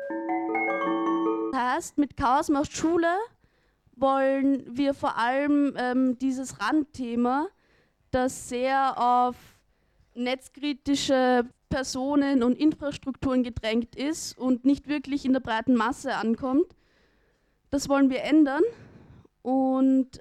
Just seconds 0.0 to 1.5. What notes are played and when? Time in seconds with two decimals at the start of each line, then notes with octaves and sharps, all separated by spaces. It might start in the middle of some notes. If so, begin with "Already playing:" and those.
Already playing: C#5
0.10 E4
0.29 E4 F#5
0.49 A4
0.55 G5
0.68 C#5 D6
0.81 C#6
0.87 E4
1.06 E4 C#6
1.26 A4